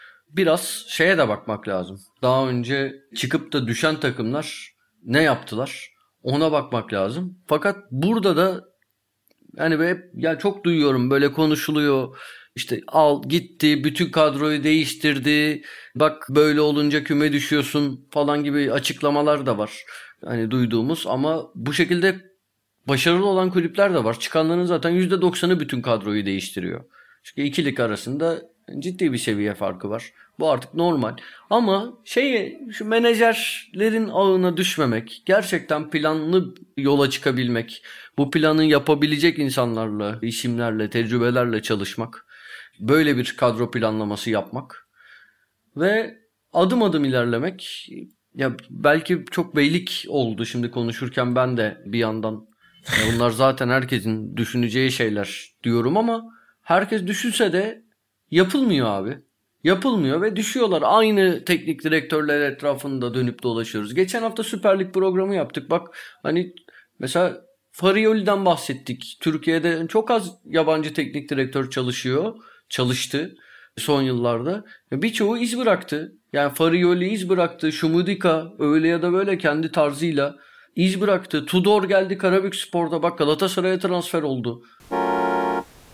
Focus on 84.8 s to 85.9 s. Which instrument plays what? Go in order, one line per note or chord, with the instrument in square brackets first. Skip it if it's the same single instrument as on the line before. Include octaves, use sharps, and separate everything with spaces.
[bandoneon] F#3 A3 C#4 F4 A#4